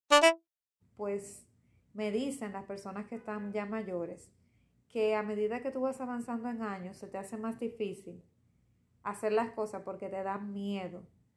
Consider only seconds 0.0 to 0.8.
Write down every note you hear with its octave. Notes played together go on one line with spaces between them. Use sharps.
D4
E4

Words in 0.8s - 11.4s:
pues me dicen las personas que están ya mayores que a medida que tú vas avanzando en años se te hace más difícil hacer las cosas porque te da miedo,